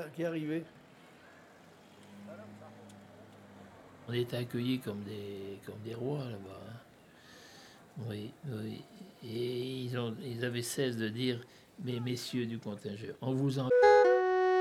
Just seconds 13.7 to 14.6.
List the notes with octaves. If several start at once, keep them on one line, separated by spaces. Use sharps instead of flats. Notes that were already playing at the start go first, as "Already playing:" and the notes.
Already playing: B4
G#4
F#4